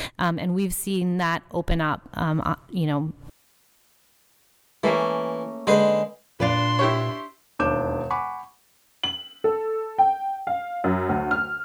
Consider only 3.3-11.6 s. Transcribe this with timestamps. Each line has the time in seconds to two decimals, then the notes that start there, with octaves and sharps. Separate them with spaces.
4.84 E3 A3 A#3 C#4
5.67 D3 G#3 B4 C5
6.40 A#2 D4 B4 D5 F5 C6
6.79 E4 G4 C#5
7.59 E1 D#2 D4 D6 G6 E7
8.10 F#5 G#5 B5 C#6 D6
9.03 F#7
9.44 A4
9.98 G5
10.47 F5
10.84 F#2
11.09 D2
11.31 F6